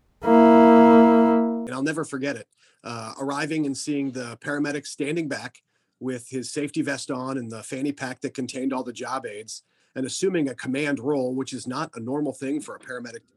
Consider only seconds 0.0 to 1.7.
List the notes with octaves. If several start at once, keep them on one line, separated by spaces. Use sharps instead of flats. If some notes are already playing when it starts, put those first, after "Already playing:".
A#3 E4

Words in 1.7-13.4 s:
And I'll never forget it. Uh, arriving and seeing the paramedic standing back with his safety vest on and the fanny pack that contained all the job aids and assuming a command role, which is not a normal thing for a paramedic to